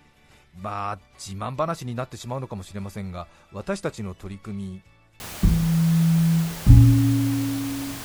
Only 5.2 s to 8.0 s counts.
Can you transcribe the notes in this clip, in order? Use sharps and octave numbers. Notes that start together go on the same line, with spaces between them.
E3
A#2 C#4